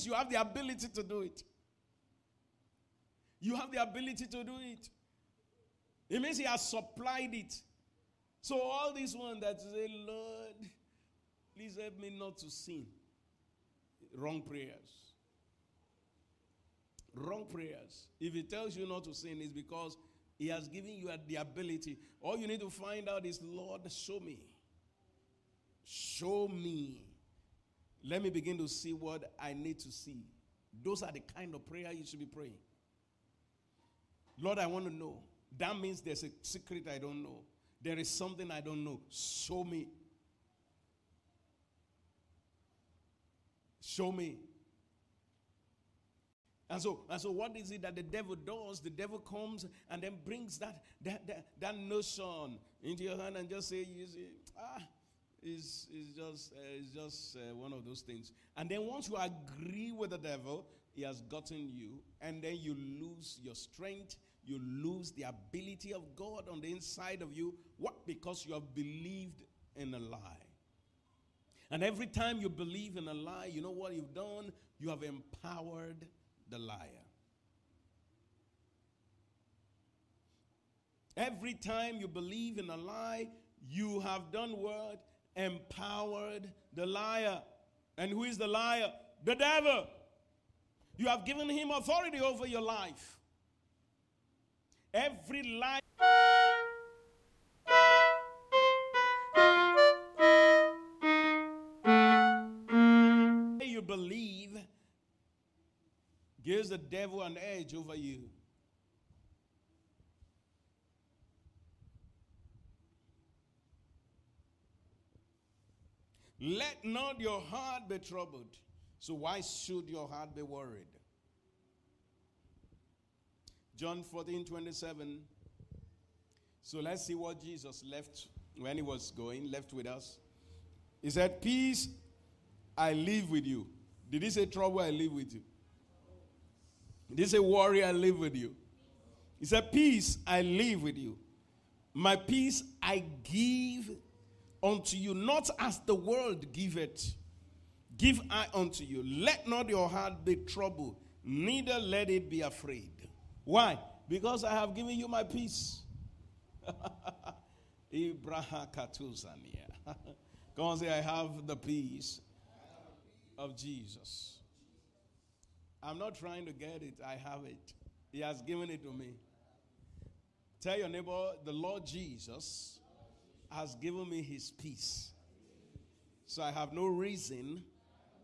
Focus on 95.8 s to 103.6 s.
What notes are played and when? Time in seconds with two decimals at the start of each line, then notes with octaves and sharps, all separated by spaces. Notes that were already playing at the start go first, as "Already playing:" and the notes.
96.02 A#4 F#5
97.69 B4 E5
98.52 C5
98.94 B4
99.36 F4 D#5
99.77 D5
100.19 E4 D#5
101.02 D#4
101.86 A3 F#5
102.69 A#3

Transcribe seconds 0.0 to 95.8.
you have the ability to do it. You have the ability to do it. It means He has supplied it. So all these ones that say, Lord, please help me not to sin. Wrong prayers. Wrong prayers. If He tells you not to sin, it's because He has given you the ability. All you need to find out is, Lord, show me. Show me. Let me begin to see what I need to see. Those are the kind of prayer you should be praying. Lord, I want to know. That means there's a secret I don't know. There is something I don't know. Show me. Show me. And so, and so what is it that the devil does? The devil comes and then brings that, that, that, that notion into your hand and just say, you see, ah, it's, it's just, uh, it's just uh, one of those things. And then once you agree with the devil, he has gotten you, and then you lose your strength, you lose the ability of God on the inside of you. What? Because you have believed in a lie. And every time you believe in a lie, you know what you've done? You have empowered the liar. Every time you believe in a lie, you have done what? Empowered the liar. And who is the liar? The devil. You have given him authority over your life. Every lie